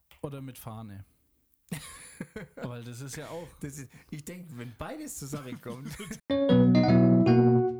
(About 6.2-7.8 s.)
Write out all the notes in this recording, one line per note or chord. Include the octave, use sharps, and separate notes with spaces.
C#4 C#5
B2 F#3 B3 B4
D#4 D#5
F#5
B2 F#3 B3 E4 E5
B2 A#3 F#4 F#5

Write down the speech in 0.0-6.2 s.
oder mit Fahne? Weil das ist ja auch. Ist, ich denke, wenn beides zusammenkommt,